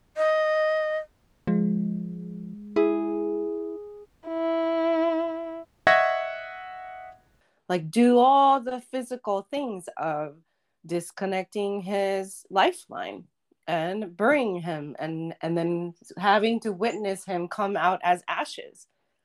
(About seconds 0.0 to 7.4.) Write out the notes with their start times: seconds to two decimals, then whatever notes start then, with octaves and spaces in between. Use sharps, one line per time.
0.17 D#5
1.47 F3 G#3
2.76 E4 G#4
4.28 E4
5.87 D#5 E5 F#5 C#6 G#6 A#6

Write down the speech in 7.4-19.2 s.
like do all the physical things of disconnecting his lifeline and burying him and and then having to witness him come out as ashes